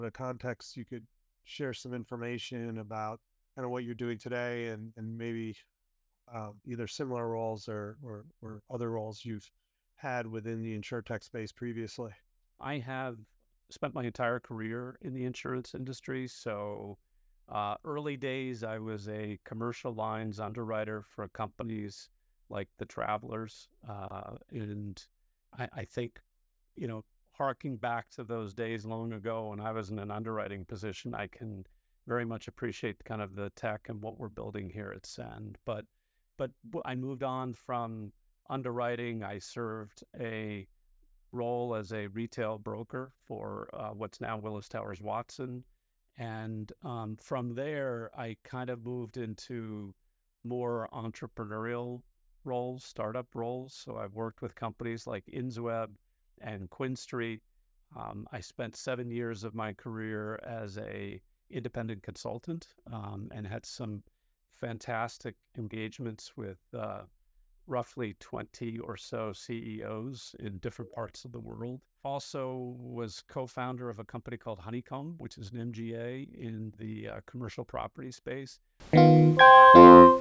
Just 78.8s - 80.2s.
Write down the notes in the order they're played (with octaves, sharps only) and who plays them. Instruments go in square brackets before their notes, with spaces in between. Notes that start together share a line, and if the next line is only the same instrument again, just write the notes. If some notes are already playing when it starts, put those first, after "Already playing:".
[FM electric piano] D#3 B3 F4
[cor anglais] C5 [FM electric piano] G5 G#6
[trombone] F2 [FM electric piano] C4 F4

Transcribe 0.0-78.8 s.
bit of context, you could share some information about kind of what you're doing today and, and maybe um, either similar roles or, or, or other roles you've had within the Insurtech space previously? I have spent my entire career in the insurance industry. So, uh, early days, I was a commercial lines underwriter for companies like the Travelers. Uh, and I, I, think, you know, harking back to those days long ago when I was in an underwriting position, I can very much appreciate kind of the tech and what we're building here at Send. But but I moved on from underwriting. I served a role as a retail broker for uh, what's now Willis Towers Watson. And um, from there, I kind of moved into more entrepreneurial roles, startup roles. So I've worked with companies like InsWeb and QuinStreet. Um, I spent seven years of my career as a independent consultant um, and had some fantastic engagements with uh, roughly 20 or so CEOs in different parts of the world. Also was co-founder of a company called Honeycomb, which is an MGA in the uh, commercial property space.